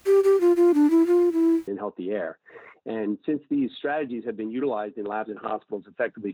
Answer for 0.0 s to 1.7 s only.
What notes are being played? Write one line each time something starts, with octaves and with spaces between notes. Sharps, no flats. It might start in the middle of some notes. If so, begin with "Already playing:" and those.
G4
G4
F4
F4
D4
E4
F4
E4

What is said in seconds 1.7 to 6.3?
and healthy air. And since these strategies have been utilized in labs and hospitals effectively